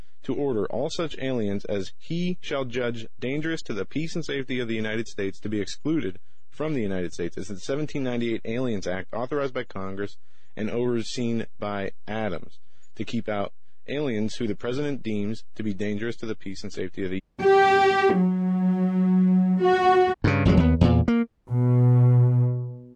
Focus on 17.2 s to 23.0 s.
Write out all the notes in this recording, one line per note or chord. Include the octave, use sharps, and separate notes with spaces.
G4
F#3
F#4
G2 C#3
G#1 F2 F#3 G#3
D#2 B3
E2 A#2
A#3
B2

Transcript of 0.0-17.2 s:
to order all such aliens as he shall judge dangerous to the peace and safety of the United States to be excluded from the United States. It's the 1798 Aliens Act authorized by Congress and overseen by Adams to keep out aliens who the president deems to be dangerous to the peace and safety of the